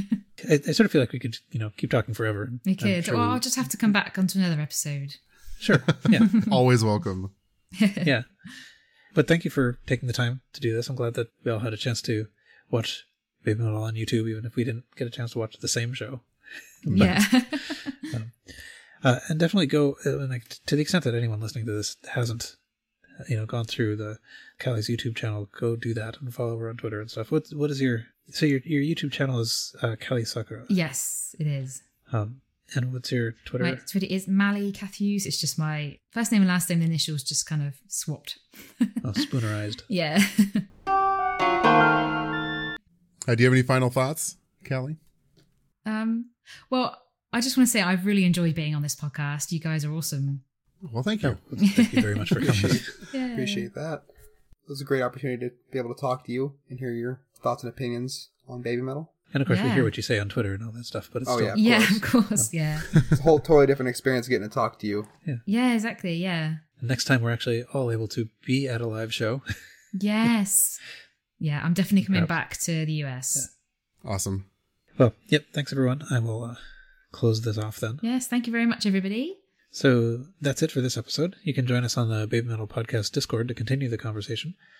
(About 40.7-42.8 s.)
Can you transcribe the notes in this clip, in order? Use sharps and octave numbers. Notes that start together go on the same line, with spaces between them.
G4
F#5
F#3 F4
D#3 A3 A#3 C5
F6
A6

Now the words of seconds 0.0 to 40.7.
I, I sort of feel like we could you know keep talking forever. We could. sure or we- I'll just have to come back onto another episode. sure. Yeah. Always welcome. yeah. But thank you for taking the time to do this. I'm glad that we all had a chance to watch Baby Metal on YouTube, even if we didn't get a chance to watch the same show. yeah. Uh, and definitely go uh, like to the extent that anyone listening to this hasn't, uh, you know, gone through the Callie's YouTube channel. Go do that and follow her on Twitter and stuff. What what is your so your your YouTube channel is uh, Callie Sakura. yes, it is. Um, and what's your Twitter? My Twitter is Mally Catthews. It's just my first name and last name. The initials just kind of swapped. Oh, spoonerized. Yeah.